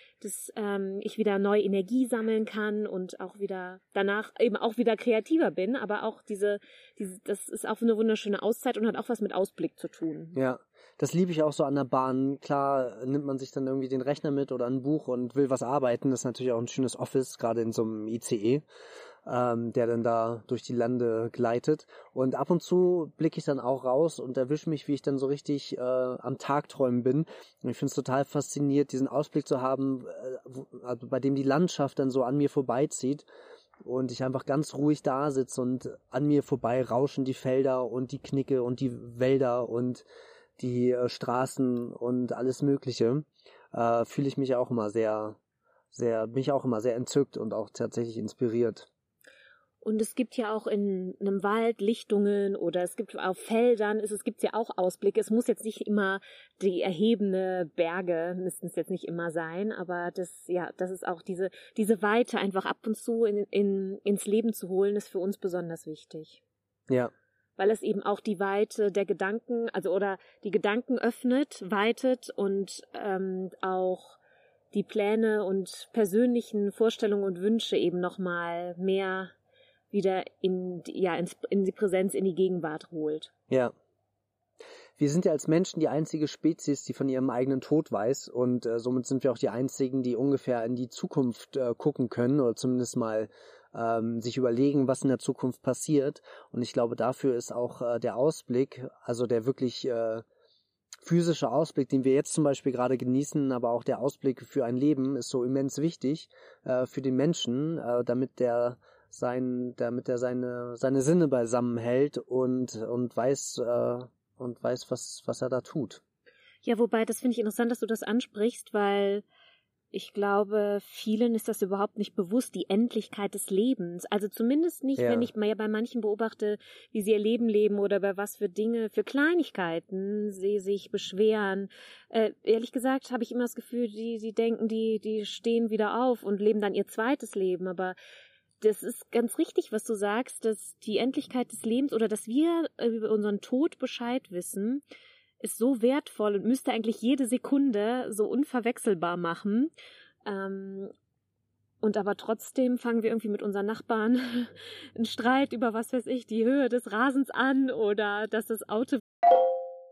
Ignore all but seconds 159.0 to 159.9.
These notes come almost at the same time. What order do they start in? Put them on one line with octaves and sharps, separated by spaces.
F5 G5 C5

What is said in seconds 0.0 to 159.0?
dass ähm, ich wieder neue Energie sammeln kann und auch wieder danach eben auch wieder kreativer bin, aber auch diese, diese das ist auch eine wunderschöne Auszeit und hat auch was mit Ausblick zu tun. Ja, das liebe ich auch so an der Bahn. Klar nimmt man sich dann irgendwie den Rechner mit oder ein Buch und will was arbeiten. Das ist natürlich auch ein schönes Office, gerade in so einem ICE ähm, der dann da durch die Lande gleitet. Und ab und zu blicke ich dann auch raus und erwische mich, wie ich dann so richtig äh, am Tagträumen bin. Und ich finde es total fasziniert, diesen Ausblick zu haben, äh, wo, also bei dem die Landschaft dann so an mir vorbeizieht und ich einfach ganz ruhig da sitze und an mir vorbei rauschen die Felder und die Knicke und die Wälder und die äh, Straßen und alles Mögliche, äh, fühle ich mich auch immer sehr, sehr, mich auch immer sehr entzückt und auch tatsächlich inspiriert. Und es gibt ja auch in einem Wald Lichtungen oder es gibt auf Feldern, es, es gibt ja auch Ausblicke. Es muss jetzt nicht immer die erhebene Berge, müssten es jetzt nicht immer sein, aber das, ja, das ist auch diese, diese Weite einfach ab und zu in, in, ins Leben zu holen, ist für uns besonders wichtig. Ja. Weil es eben auch die Weite der Gedanken, also oder die Gedanken öffnet, weitet und ähm, auch die Pläne und persönlichen Vorstellungen und Wünsche eben nochmal mehr wieder in, ja, in die Präsenz, in die Gegenwart holt. Ja. Wir sind ja als Menschen die einzige Spezies, die von ihrem eigenen Tod weiß und äh, somit sind wir auch die einzigen, die ungefähr in die Zukunft äh, gucken können oder zumindest mal ähm, sich überlegen, was in der Zukunft passiert. Und ich glaube, dafür ist auch äh, der Ausblick, also der wirklich äh, physische Ausblick, den wir jetzt zum Beispiel gerade genießen, aber auch der Ausblick für ein Leben ist so immens wichtig äh, für den Menschen, äh, damit der sein, damit er seine, seine Sinne beisammen hält und, und weiß, äh, und weiß, was, was er da tut. Ja, wobei, das finde ich interessant, dass du das ansprichst, weil ich glaube, vielen ist das überhaupt nicht bewusst, die Endlichkeit des Lebens. Also zumindest nicht, ja. wenn ich mal bei manchen beobachte, wie sie ihr Leben leben oder bei was für Dinge, für Kleinigkeiten sie sich beschweren. Äh, ehrlich gesagt habe ich immer das Gefühl, die, sie denken, die, die stehen wieder auf und leben dann ihr zweites Leben. Aber das ist ganz richtig, was du sagst, dass die Endlichkeit des Lebens oder dass wir über unseren Tod Bescheid wissen, ist so wertvoll und müsste eigentlich jede Sekunde so unverwechselbar machen. Ähm, und aber trotzdem fangen wir irgendwie mit unseren Nachbarn einen Streit über was weiß ich, die Höhe des Rasens an oder dass das Auto